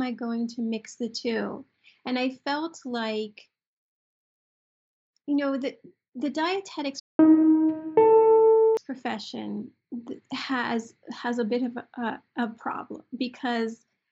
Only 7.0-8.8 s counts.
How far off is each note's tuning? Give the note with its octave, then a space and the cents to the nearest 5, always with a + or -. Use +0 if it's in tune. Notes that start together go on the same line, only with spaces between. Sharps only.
D#4 +25
A4 +15